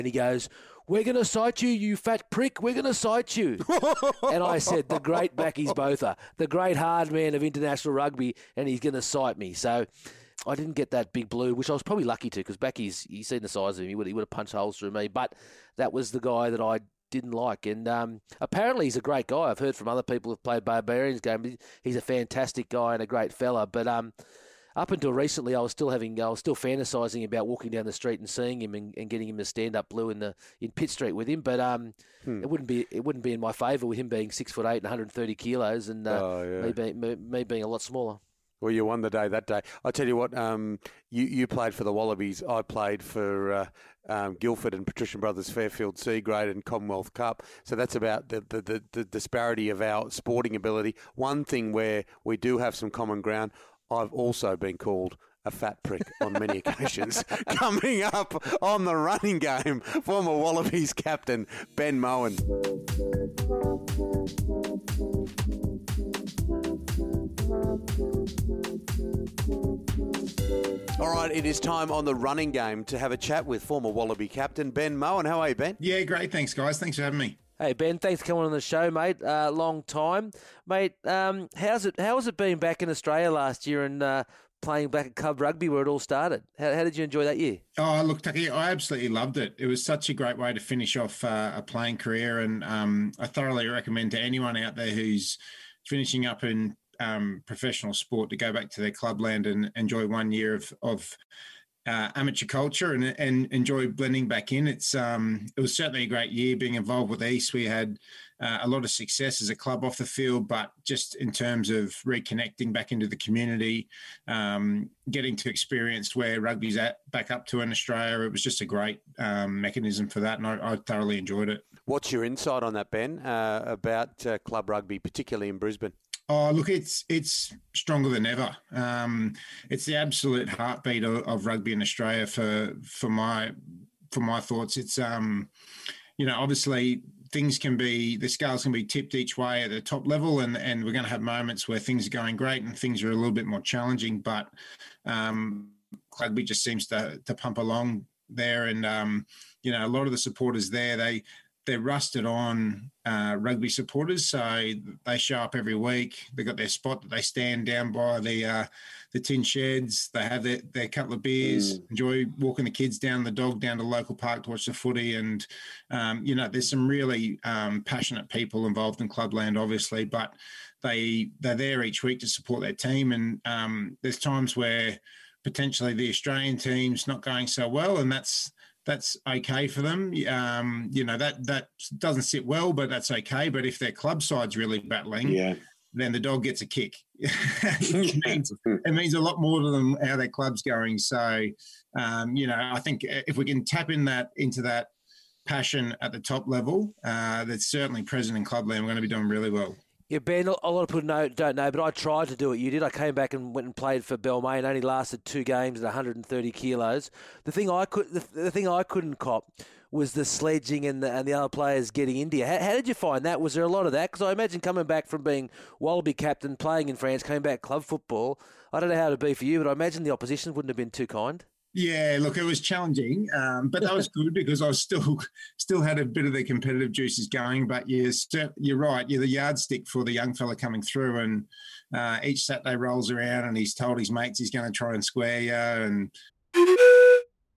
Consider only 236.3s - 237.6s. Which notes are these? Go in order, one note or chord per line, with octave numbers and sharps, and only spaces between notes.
F4
F#4
B4